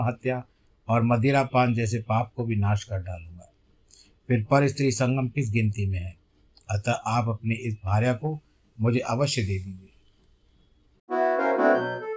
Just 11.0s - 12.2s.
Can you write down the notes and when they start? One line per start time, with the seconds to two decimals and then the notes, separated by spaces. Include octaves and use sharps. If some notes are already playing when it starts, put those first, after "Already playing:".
11.10 B3 E4 F#4
11.38 C#4 E4 F#4 A#4 C5 F5
11.57 A3 B3 C4 D4 E4 F#4
11.74 B2 F#3 G6
12.01 A4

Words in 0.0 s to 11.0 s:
हत्या और मदिरा पान जैसे पाप को भी नाश कर डालूँगा। फिर पर स्त्री संगम किस गिनती में है? अतः आप अपनी इस भार्या को मुझे अवश्य दे दीजिए।